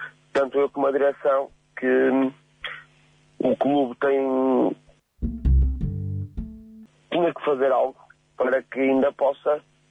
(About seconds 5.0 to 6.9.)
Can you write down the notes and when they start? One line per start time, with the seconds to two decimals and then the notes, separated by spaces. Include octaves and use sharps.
5.22 A3 A#3
5.45 C2 F#2
5.62 C4
5.81 G2 D3
6.37 A3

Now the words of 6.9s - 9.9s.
tinha que fazer algo para que ainda possa